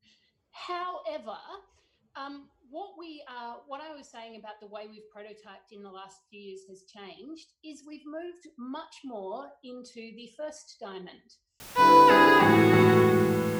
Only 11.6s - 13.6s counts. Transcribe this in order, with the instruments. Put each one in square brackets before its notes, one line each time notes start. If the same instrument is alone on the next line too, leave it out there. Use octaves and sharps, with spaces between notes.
[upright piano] D3 G3 C4 E4 [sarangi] B4
[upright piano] D3 G3 C4 E4 [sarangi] G#4
[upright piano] A2 E3 G#3 [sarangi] F#4
[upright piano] A2 E3 G#3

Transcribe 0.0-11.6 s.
However, um, what we are, what I was saying about the way we've prototyped in the last few years has changed. Is we've moved much more into the first diamond.